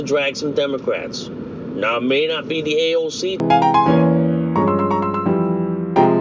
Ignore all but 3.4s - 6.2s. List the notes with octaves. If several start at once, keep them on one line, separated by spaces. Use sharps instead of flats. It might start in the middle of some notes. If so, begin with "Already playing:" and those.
Already playing: C3 E3 G#3
F5 G#5
G5 A#5
G#5 C6
E2 E3 A#3 C#4
G2 F3 G#3 C#4 A#5 C#6
C6 E6
C6 E6
A#5 C#6
C6 E6
C6 E6
F2 E3 G3
C3 F3 G#3 G5 A#5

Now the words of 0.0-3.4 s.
drag some Democrats. Now, may not be the AOC